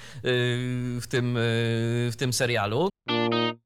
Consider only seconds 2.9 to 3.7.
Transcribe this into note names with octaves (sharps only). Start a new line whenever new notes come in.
A#2 D4
D#4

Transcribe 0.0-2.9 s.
yy, w tym, yy, w tym serialu.